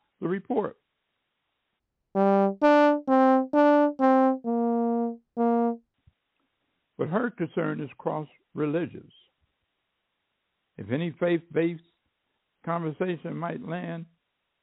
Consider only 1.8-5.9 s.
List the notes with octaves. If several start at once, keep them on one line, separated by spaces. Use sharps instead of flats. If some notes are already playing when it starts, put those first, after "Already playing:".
G3
D4
C4
D4
C4
A#3
A#3